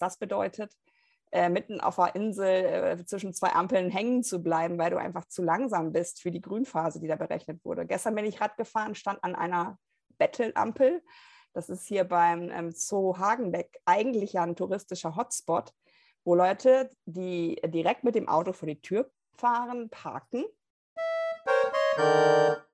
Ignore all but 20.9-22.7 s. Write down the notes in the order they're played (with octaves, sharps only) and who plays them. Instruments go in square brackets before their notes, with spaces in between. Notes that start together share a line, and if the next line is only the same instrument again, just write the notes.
[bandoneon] E5
A#4 C5 C#5 G5
C#5 D#5 C6
D3 D#3 A#4 D5 G6